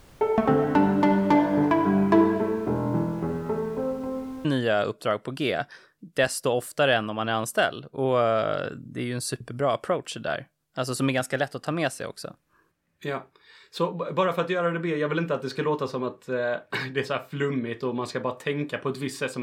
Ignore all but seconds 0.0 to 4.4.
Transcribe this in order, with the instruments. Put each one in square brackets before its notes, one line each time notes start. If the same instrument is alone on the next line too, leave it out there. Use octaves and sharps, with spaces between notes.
[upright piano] A4
[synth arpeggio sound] A3
[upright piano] D3 [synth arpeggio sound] C4
[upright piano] G2 [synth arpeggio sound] D4
[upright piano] G2 [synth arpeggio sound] D4
[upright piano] G1 [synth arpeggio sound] D4
[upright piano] D3
[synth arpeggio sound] E4
[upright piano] G2
[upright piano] A3 [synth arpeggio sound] E4
[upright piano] A3
E1
E3
E2
A3
C4
C4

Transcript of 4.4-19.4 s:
nya uppdrag på G, desto oftare än om man är anställd. Och eh, det är ju en superbra approach det där, alltså som är ganska lätt att ta med sig också. Ja. Så bara för att göra det mer, jag vill inte att det ska låta som att eh, det är så här flummigt och man ska bara tänka på ett visst sätt som